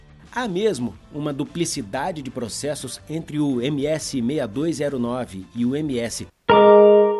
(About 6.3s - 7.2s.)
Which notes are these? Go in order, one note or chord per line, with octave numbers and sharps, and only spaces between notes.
G#3 A#4 A#5 D6